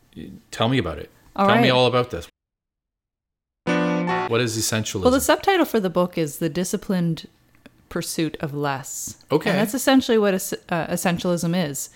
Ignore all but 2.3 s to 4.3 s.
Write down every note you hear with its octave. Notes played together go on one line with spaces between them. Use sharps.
F3 B3 D4
A#1 F#4 A5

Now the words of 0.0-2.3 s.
tell me about it. All tell me all about this.